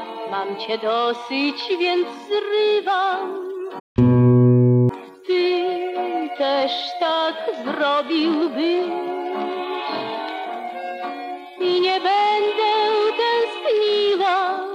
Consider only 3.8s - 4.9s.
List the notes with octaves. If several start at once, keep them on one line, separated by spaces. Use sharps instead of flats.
B2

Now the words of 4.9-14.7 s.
Ty też tak zrobiłbyś. I nie będę tęskniła,